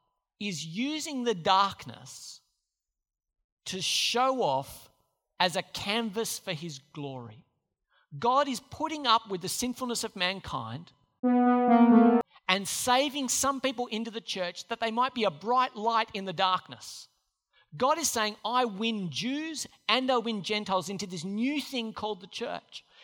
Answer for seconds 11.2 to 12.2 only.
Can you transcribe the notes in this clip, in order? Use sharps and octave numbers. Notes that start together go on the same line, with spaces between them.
B3
B3
A#3
A3